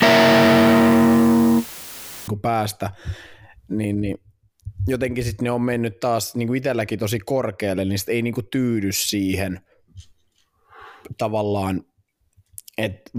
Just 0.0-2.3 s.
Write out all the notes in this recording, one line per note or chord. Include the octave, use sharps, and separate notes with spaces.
A#3 E4 A#4 C#5 E5